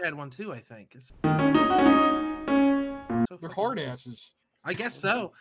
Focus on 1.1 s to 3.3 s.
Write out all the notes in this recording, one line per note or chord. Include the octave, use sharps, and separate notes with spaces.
D#3
C#4
D#4
F#4
C#4
D#4
C#4
A#2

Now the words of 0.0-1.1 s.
had one too, I think. It's